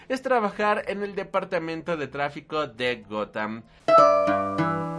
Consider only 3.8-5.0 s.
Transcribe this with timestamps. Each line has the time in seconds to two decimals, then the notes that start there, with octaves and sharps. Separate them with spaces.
3.88 E5
3.97 G2 D5
4.27 G2
4.58 E3